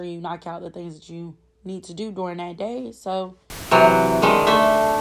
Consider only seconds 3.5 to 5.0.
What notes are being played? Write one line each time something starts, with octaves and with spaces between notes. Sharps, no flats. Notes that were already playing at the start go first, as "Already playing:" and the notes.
C3 E3 F#3
D3 D#3 G#3
A3 D4 E5